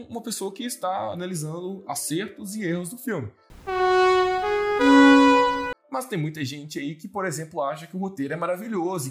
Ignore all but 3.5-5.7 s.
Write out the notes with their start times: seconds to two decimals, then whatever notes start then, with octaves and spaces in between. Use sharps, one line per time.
3.68 F#4
4.42 G#4
4.80 C#4 B4